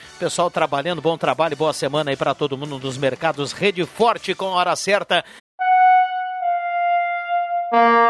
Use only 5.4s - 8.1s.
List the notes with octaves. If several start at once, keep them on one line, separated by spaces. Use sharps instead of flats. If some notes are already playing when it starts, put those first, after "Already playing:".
F#5
F5
A#3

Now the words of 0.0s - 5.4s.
Pessoal trabalhando, bom trabalho, boa semana aí para todo mundo nos mercados Rede Forte com hora certa,